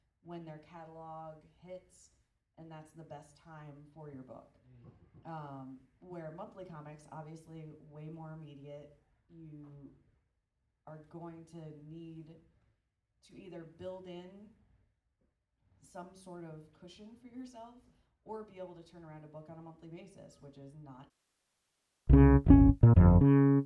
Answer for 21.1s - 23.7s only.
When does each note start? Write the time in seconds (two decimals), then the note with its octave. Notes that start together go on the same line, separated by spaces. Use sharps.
22.09 C2 C#3
22.46 D#1 G#1 C#4
22.83 A#2
22.96 G1 F2
23.21 C#3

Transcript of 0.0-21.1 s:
when their catalog hits and that's the best time for your book. Um, where monthly comics, obviously, way more immediate. You are going to need to either build in some sort of cushion for yourself or be able to turn around a book on a monthly basis, which is not